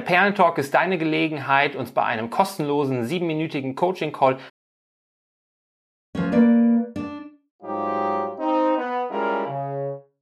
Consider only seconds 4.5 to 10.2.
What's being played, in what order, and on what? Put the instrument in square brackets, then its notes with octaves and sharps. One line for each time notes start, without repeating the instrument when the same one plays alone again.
[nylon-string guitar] F3 A3 C#4
A#3 B4 D5
D4
[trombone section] G#2 F#3 G3 D#4 F4 G4
C4 D#4
B3
G3 G#3 C#4 E4 F4 A#4
C#3